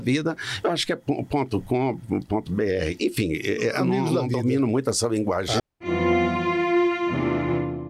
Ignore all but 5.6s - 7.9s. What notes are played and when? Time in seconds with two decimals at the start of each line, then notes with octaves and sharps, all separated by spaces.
5.84 F2 E3 G3 B3 F4
7.08 E2 C3 E3 A3 D4